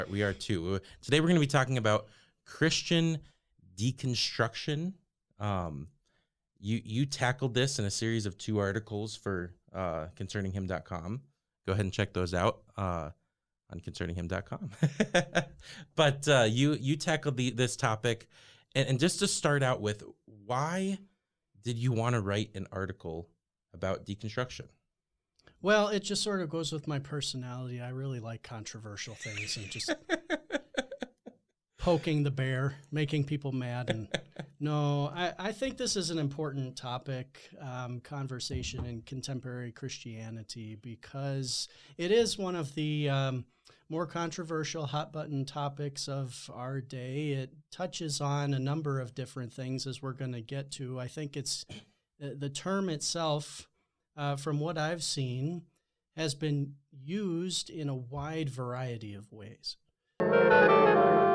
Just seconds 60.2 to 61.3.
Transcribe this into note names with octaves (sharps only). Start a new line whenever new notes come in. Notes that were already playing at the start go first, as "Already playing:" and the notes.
Already playing: G#2 D#3 F#3 A3
A#4 C5
A4 B4
G#4
G4 A4
G#4
F4 G4